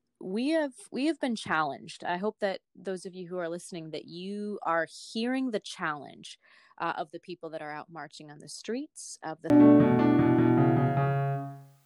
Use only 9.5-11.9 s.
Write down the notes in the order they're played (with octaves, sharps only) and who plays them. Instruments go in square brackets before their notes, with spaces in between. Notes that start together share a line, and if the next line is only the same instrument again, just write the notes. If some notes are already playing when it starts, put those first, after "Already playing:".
Already playing: [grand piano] B2 [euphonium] D4
[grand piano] A3
B2
[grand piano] D4 [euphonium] E4
[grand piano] B2
B2
C#3
C#3
C#3